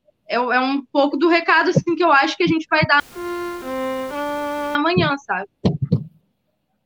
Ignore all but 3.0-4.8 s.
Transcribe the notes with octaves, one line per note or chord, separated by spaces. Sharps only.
F4
C4
D4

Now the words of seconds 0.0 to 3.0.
é, é, um pouco do recado assim, que eu acho que a gente vai dar